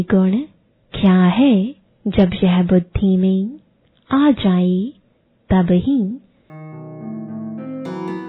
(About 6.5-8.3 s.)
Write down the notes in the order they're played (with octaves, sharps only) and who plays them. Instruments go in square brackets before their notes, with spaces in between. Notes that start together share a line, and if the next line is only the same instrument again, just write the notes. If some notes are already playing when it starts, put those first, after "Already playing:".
Already playing: [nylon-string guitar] D#3
[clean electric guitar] B1
A2
A2
C4
[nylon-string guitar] E3 [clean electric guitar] F#3
[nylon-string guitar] B3